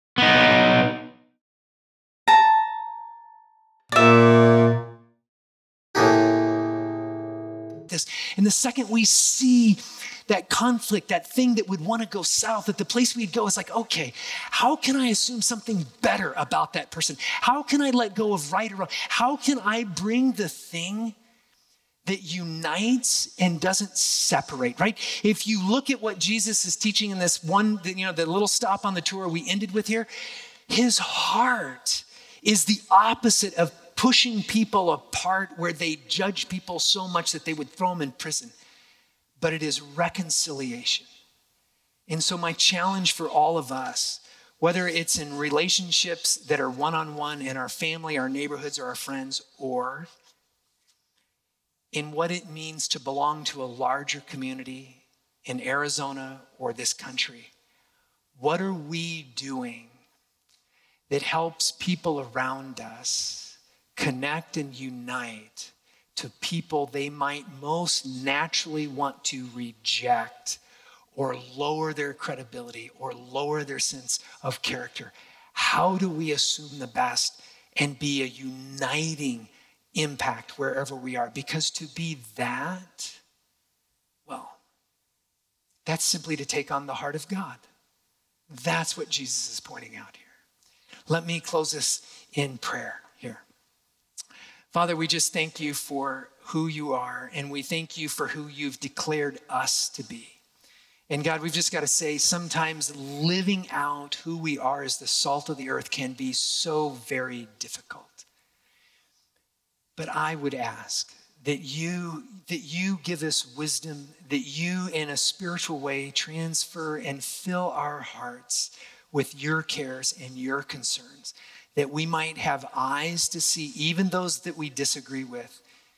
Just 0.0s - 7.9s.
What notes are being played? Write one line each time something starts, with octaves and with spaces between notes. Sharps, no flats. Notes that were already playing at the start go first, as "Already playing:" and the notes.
B3 D#4
A5 A#5
A#2 D5 E5
A2 C#3 G#3 A#3 D#4 G4